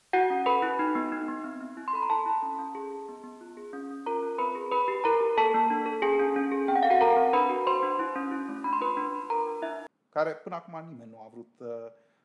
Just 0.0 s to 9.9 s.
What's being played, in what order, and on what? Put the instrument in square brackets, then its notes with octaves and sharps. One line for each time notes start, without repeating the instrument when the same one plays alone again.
[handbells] E4 F#4 F#5
C#4
A4 B4 B5
E4
D#4
B3
D#4
B3
C4
C4
E4
C6
A4 B5
A#5
E4 A4 A5
E4
C#4
C#4
G#4
G#4
B3
B3
F4
G#4
C#4
C#4
F4 A#4 A#5
F4
C4 B4 B5
G#4
E4 B4 B5
G4
E4 A#4 A#5
G4
A#3 A4 A5
A#3
D4
A4
C#4 G#4 G#5
C#4
C#4
G#4
C4 G5
F#5
A4 F5
F#4 F#5
A4 A#4 A#5
C4
D4 B4 B5
F#4
F#4 C5 C6
D4
E4
C#4
E4
A3
D4 B5
C6
F4 B4 B5
D4
F4
D4 A#4 A#5
D4
D4 E4 E5